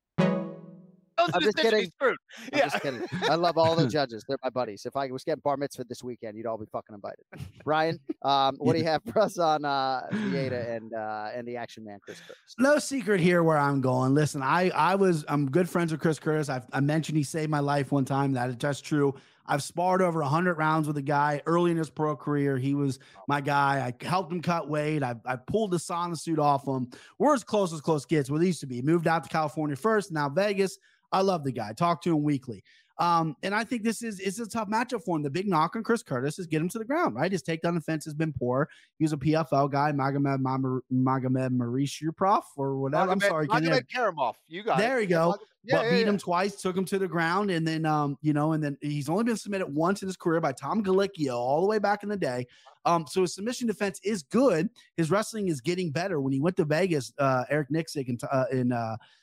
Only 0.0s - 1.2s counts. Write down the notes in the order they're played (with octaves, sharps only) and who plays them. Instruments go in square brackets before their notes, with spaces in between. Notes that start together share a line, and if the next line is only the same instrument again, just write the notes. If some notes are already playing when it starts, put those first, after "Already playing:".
[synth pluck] E3 F#3 G#3 B4 C#5 D#5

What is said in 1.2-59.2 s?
I'm just kidding. I'm yeah. just kidding. I love all the judges. They're my buddies. If I was getting bar mitzvah this weekend, you'd all be fucking invited. Brian, um, what do you have for us on uh, Vieira and uh, and the action man, Chris Curtis? No secret here where I'm going. Listen, I I was I'm good friends with Chris Curtis. I've, I mentioned he saved my life one time. That is just true. I've sparred over 100 rounds with a guy early in his pro career. He was my guy. I helped him cut weight. I, I pulled the sauna suit off him. We're as close as close gets. He used to be. Moved out to California first, now Vegas. I love the guy. Talk to him weekly. Um, and I think this is it's a tough matchup for him. The big knock on Chris Curtis is get him to the ground, right? His takedown defense has been poor. He was a PFL guy, Magomed Magomed Marishiprov or whatever. Magomed, I'm sorry, Magomed Karamov. You got there. You go. Yeah, but yeah, beat yeah. him twice, took him to the ground, and then um, you know, and then he's only been submitted once in his career by Tom Gallicchio all the way back in the day. Um, so his submission defense is good. His wrestling is getting better. When he went to Vegas, uh, Eric Nicksick and uh, in uh,